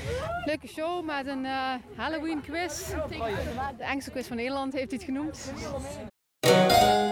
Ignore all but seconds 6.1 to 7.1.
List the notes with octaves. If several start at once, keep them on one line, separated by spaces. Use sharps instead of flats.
D#3 E3 F#3
D#4 F5 F#5
G#3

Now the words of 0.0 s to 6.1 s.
leuke show met een eh, Halloween quiz. De engste quiz van Nederland heeft hij het genoemd.